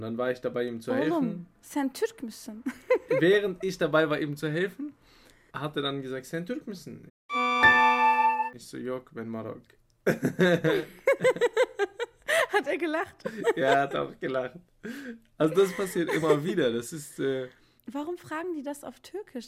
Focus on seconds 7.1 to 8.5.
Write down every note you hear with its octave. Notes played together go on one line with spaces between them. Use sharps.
B3 D6
A5 A6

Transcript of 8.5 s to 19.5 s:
Ich so, Yok, ben Marok. Hat er gelacht? Ja, er hat auch gelacht. Also das passiert immer wieder. Das ist, äh, Warum fragen die das auf Türkisch?